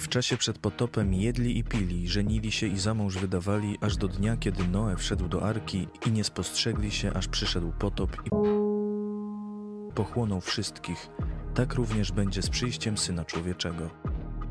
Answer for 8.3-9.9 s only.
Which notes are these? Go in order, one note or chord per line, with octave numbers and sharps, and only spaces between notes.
G#3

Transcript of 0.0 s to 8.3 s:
w czasie przed potopem jedli i pili, żenili się i za mąż wydawali, aż do dnia, kiedy Noe wszedł do arki i nie spostrzegli się, aż przyszedł potop i